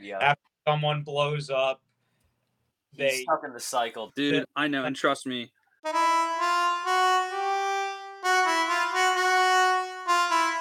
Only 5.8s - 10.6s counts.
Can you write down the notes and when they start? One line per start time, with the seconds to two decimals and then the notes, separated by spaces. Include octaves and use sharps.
5.85 D#4
5.93 E4
6.39 F4
6.86 F#4
7.31 G4
8.24 F#4
8.46 E4
8.69 F4
8.92 F#4
9.16 F#4
10.08 F4
10.31 E4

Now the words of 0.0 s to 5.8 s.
Yeah. After someone blows up. He's They stuck in the cycle. Dude, I know, and trust me,